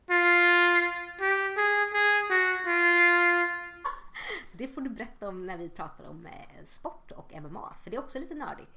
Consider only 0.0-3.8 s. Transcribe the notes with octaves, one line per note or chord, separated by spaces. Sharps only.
F4
G4
G#4
G#4
F#4
F4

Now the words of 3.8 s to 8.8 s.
Det får du berätta om när vi pratar om eh, sport och MMA. För det är också lite nördigt.